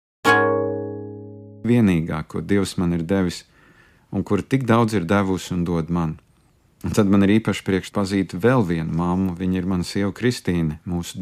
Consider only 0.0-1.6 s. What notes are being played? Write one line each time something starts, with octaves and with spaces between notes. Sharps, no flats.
G#2 C#4 A#4 C#5 F#5 G#5